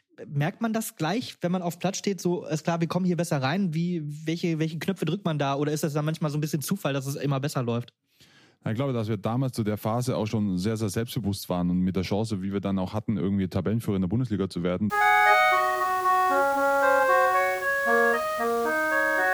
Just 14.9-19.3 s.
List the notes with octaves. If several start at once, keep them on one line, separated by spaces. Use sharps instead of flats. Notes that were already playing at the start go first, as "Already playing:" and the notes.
Already playing: G#4
F#5
D#5
F#4
F#4
F#4
C#4
C#4
C5
F#4
C#5
C#5
A#3
D#5
A#3
D#4
C#5
F#4